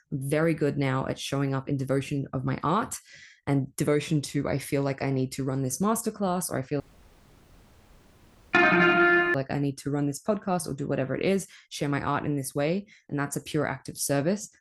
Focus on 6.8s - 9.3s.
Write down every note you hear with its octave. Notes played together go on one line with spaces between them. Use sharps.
F4
D#4
F3
F4